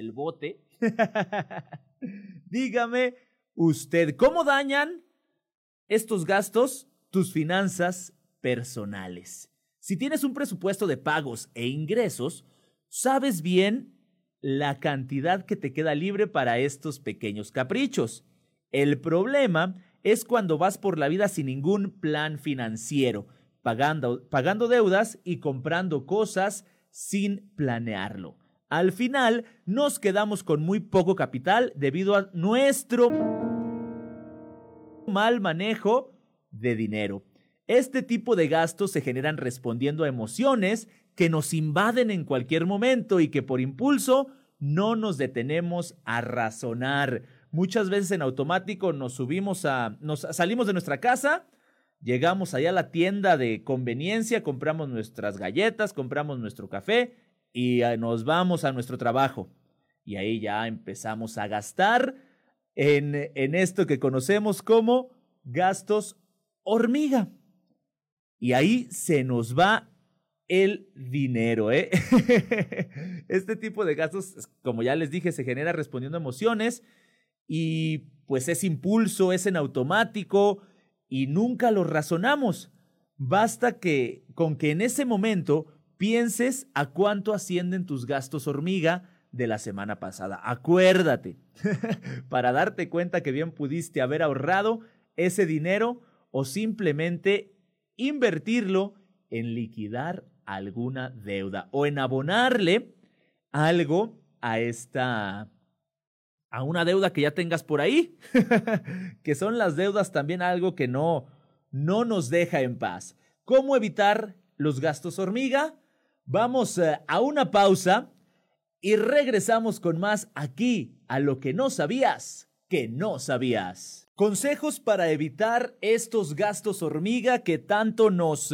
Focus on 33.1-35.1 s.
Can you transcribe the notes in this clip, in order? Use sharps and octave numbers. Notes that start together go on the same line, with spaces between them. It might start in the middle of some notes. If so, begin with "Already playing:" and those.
Already playing: A2 F3 D#4 D#5
A3 A4
A#3 A#4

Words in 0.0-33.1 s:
el bote. Dígame usted, ¿cómo dañan estos gastos tus finanzas personales? Si tienes un presupuesto de pagos e ingresos, sabes bien la cantidad que te queda libre para estos pequeños caprichos. El problema es cuando vas por la vida sin ningún plan financiero, pagando, pagando deudas y comprando cosas sin planearlo. Al final nos quedamos con muy poco capital debido a nuestro